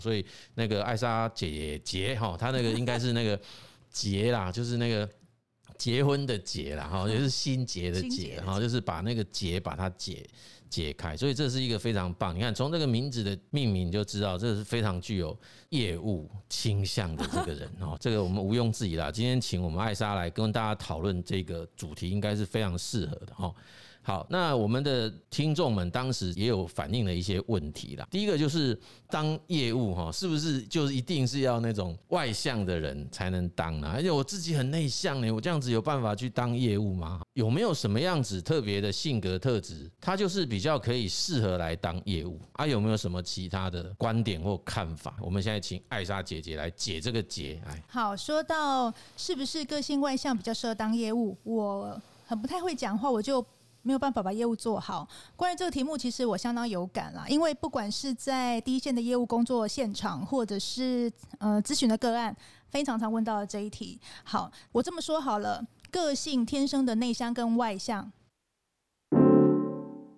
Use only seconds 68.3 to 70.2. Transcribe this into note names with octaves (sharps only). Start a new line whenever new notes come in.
D3 F#3 A3 C4